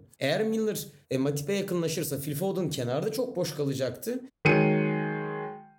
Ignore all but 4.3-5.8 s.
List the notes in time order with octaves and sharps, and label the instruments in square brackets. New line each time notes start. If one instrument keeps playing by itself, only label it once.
[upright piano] D#3 F#3 G#3 C#7 D#7